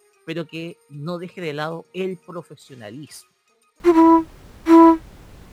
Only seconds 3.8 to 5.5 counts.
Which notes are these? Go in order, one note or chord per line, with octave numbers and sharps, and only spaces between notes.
F4
E4
E4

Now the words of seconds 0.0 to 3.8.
pero que no deje de lado el profesionalismo.